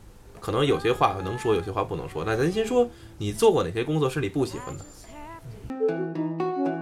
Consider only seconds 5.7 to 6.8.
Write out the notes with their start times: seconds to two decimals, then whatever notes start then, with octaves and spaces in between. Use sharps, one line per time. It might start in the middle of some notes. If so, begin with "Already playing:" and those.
Already playing: C4
5.80 A4
5.89 E3
5.97 F#4
6.14 E3 D#4
6.40 F#4
6.56 C#4
6.66 E3